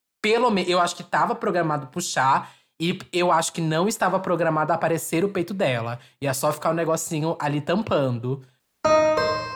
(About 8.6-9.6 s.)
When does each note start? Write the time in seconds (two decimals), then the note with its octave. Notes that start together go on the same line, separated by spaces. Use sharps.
8.85 D#4
9.17 C5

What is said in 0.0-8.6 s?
pelo menos eu acho que tava programado puxar e eu acho que não estava programado aparecer o peito dela. Ia só ficar o negocinho ali tampando.